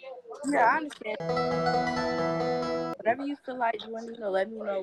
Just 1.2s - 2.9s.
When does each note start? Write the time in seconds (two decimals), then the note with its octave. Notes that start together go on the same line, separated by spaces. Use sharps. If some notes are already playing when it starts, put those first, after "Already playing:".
Already playing: E3
1.29 B3
1.37 E5
1.51 E3
1.66 F#5
1.74 B3
1.87 B5
1.96 E4 A5
2.19 E3
2.40 B3
2.62 E4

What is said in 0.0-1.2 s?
Yeah, I understand.